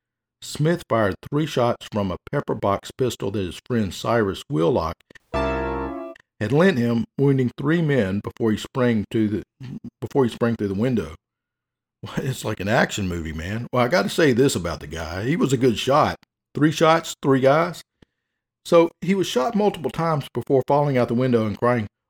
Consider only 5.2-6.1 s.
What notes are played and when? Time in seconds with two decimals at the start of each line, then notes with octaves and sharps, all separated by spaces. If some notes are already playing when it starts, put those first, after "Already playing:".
5.34 C2 C#4 E4 F4 A#4 E5 A5 D6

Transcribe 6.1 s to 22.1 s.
had lent him, wounding three men before he sprang to the before he sprang through the window. It's like an action movie, man. Well, I got to say this about the guy. He was a good shot. Three shots, three guys. So he was shot multiple times before falling out the window and crying,